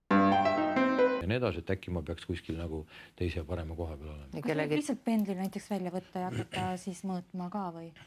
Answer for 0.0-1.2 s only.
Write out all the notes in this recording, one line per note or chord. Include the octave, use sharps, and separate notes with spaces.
G2
G5
E5
D#4
C4
B4